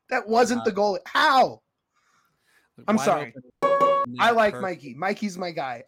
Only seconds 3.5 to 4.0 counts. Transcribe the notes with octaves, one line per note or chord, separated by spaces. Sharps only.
C#5
C#5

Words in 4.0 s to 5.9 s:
I like perfect. Mikey. Mikey's my guy.